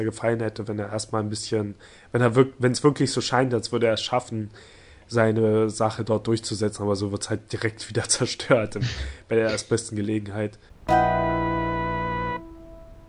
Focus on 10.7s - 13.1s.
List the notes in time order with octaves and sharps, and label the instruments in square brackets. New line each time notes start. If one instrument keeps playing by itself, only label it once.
[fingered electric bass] A#1 [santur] E4 [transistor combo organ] B4 [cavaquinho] D#5 F#5 G5